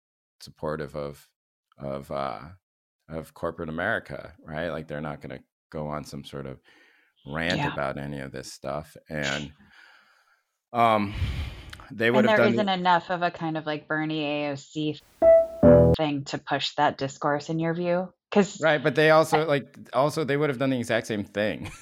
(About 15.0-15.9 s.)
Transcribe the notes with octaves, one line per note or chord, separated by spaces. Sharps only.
E5
E2 B2 B3 D5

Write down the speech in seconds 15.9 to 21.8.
thing to push that discourse in your view? Because right, but they also like also they would have done the exact same thing,